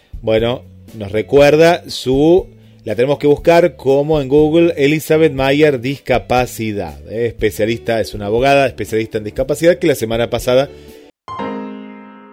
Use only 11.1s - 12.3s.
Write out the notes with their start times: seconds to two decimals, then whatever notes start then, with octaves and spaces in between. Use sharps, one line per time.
11.28 C6
11.39 D#3 G#3 C4 A#5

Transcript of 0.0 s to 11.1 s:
Bueno, nos recuerda su... La tenemos que buscar como en Google Elizabeth Mayer Discapacidad. eh, especialista, es una abogada especialista en discapacidad que la semana pasada